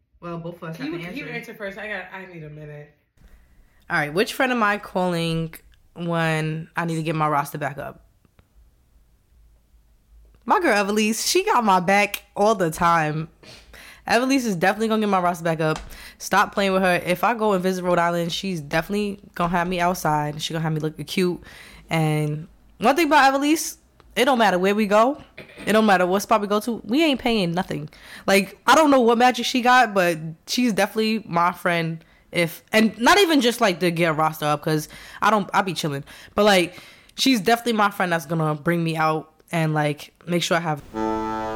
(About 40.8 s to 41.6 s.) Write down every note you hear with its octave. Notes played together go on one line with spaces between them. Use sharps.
A2